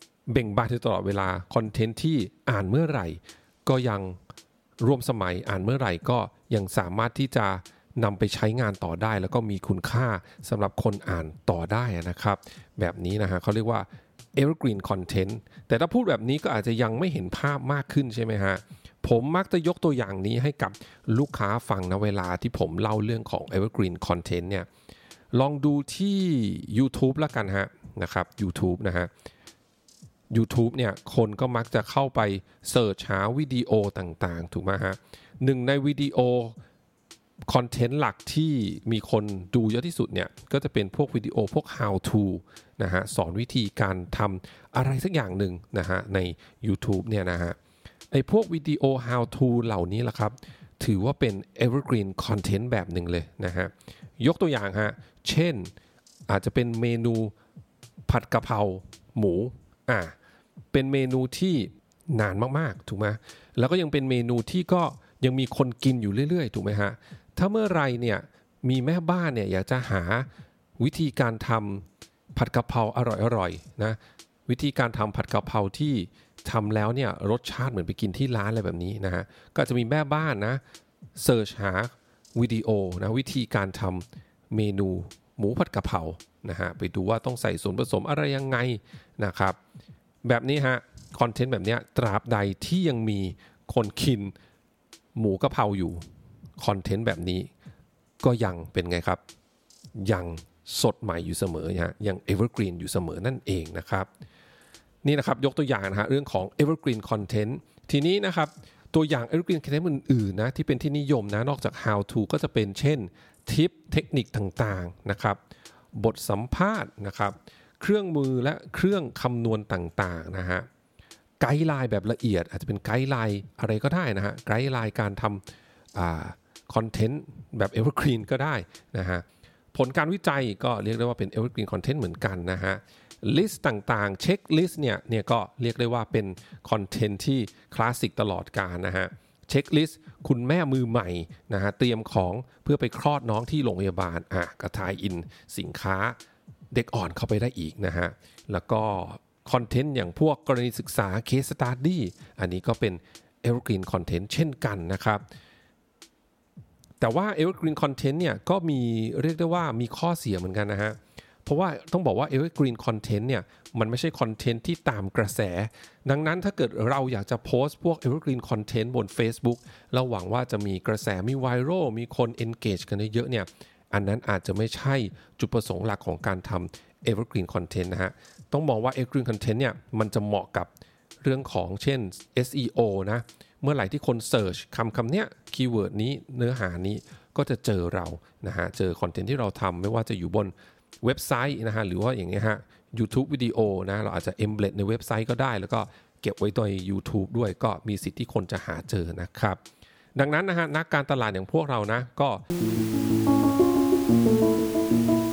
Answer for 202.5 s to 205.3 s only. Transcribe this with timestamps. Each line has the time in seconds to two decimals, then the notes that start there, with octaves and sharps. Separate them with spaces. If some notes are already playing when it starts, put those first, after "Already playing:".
Already playing: F3
202.60 A2
202.77 A2
202.93 C#4
203.10 A2
203.27 C#4
203.43 C#4
203.59 F4
203.76 C#4
203.92 F4
204.09 A#2
204.26 A3
204.42 E4
204.58 A3
204.75 E4
204.91 A#2
205.08 E4